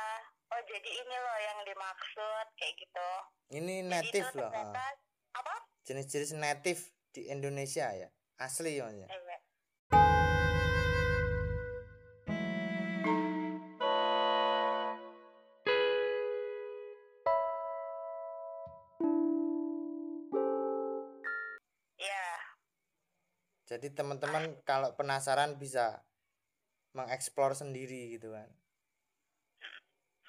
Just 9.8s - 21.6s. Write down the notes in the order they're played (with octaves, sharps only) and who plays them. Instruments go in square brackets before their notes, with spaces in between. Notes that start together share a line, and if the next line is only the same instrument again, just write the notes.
[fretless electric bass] G#1 E2 D3 [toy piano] A4 G#5 [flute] B4 [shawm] C5
[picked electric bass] E3 G#3 A3 [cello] F#3 E4
[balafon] D#4 A4 A#5
[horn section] A3 F4 B4 C#5 D#5
[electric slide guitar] G#4 B4
[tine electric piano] C#5 E5 B5
[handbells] D4 E4
C#4 G4 A4 C5
F6 A6 A#6